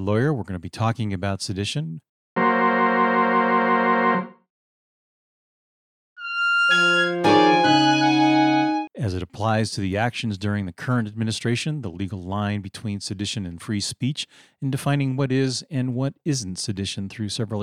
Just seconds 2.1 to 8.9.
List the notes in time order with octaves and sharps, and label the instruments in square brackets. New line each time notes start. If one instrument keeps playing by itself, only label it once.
[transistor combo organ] F#3 A#3 C5
[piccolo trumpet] F6
[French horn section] F3 C5 [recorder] G#6
[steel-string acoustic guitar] D#3 G#4 C#5 [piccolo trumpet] D5 [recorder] G#5
[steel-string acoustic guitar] C#3 [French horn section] D#4 [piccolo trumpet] F#6
[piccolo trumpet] F#5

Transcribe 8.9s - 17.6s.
as it applies to the actions during the current administration, the legal line between sedition and free speech, and defining what is and what isn't sedition through several